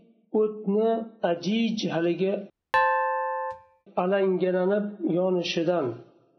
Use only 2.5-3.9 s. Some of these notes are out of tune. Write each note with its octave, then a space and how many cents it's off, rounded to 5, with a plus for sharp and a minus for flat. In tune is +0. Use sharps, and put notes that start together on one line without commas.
C5 +0 A5 +0